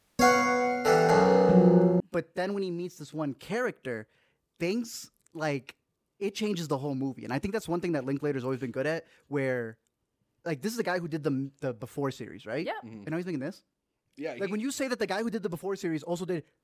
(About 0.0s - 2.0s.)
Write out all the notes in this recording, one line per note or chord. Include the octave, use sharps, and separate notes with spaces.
B3 C#5 F5 F#5 C#6
D3 E3 G3
B1 F#2 B2
F3 F#3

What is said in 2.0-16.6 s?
But then when he meets this one character, things like it changes the whole movie. And I think that's one thing that Linklater's always been good at, where like this is the guy who did the the before series, right? Yeah. And now he's making this. Yeah. Like he- when you say that the guy who did the before series also did